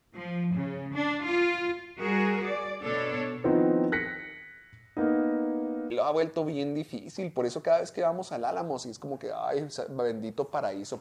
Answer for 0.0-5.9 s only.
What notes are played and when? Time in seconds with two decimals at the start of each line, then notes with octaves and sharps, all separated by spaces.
0.15 F3
0.54 C#3
0.94 D4
1.25 F4
1.99 G3 F#4 G#4 A#4
2.44 D5
2.83 B2 D4 A4 C#5
3.44 D#3 F3 B3 C4 D#4 E4
3.92 F#6 A#6 B6 C#7
4.97 A#3 B3 D#4